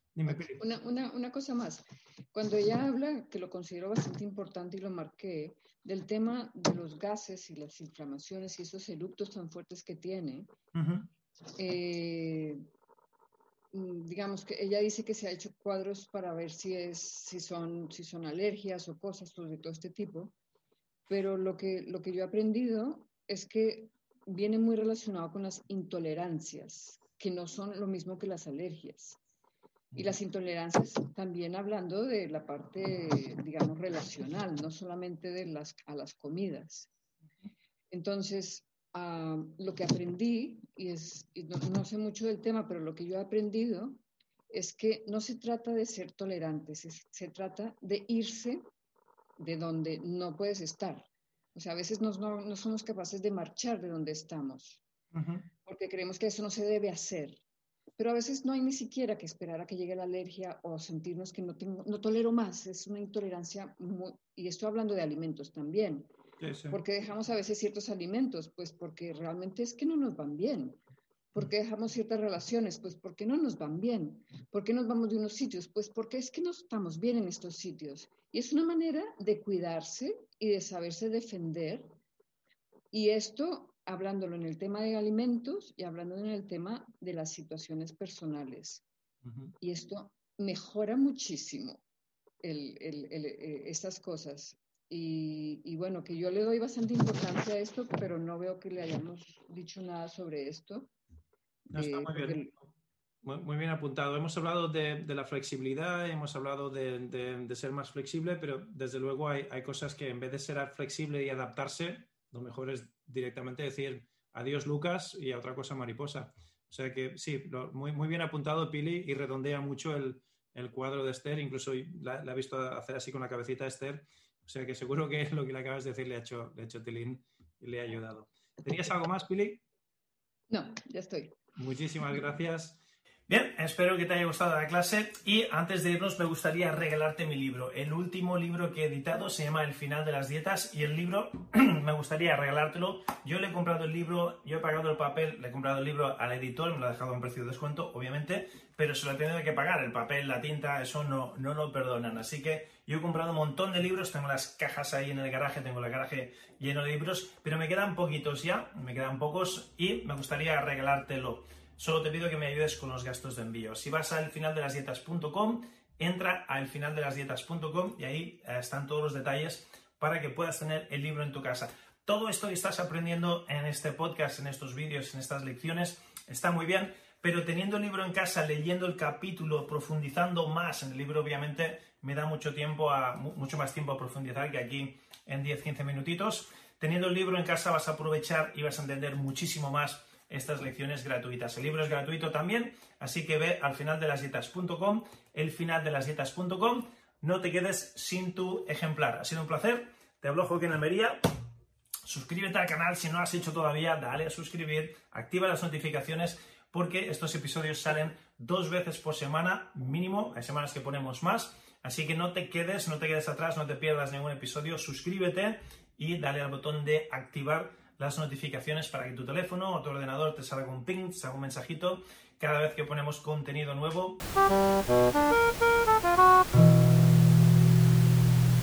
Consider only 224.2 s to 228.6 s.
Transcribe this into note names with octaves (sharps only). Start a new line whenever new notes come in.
G4
G3
B2
D4
A#4
A#4
A4
F4
F#4
B2 E3